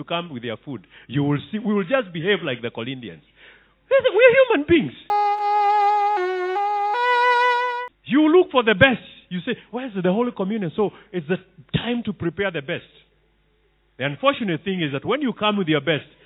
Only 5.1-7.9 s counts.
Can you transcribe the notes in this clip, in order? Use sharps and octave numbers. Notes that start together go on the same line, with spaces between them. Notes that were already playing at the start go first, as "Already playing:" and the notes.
Already playing: G#4
G#4
F#4
G#4
B4